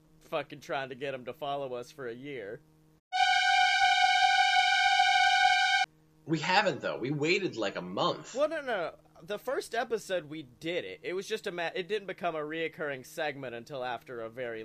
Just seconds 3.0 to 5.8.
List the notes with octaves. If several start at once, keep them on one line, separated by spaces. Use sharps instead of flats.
F#5 G5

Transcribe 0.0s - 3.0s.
fucking trying to get him to follow us for a year.